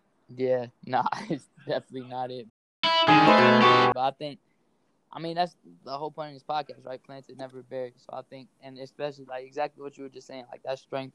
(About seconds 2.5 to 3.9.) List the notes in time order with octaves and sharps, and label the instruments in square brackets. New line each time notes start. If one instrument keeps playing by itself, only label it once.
[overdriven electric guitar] E4
[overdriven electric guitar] D3 D#3 [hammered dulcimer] G#4
[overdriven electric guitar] A3 [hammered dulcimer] B4 C5 D#5
[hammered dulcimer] B2
[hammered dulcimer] F#4 [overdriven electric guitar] G4 A4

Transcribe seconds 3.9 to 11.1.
But I think, I mean, that's the whole point of this podcast, right? Planted, never buried. So I think, and especially like exactly what you were just saying, like that strength,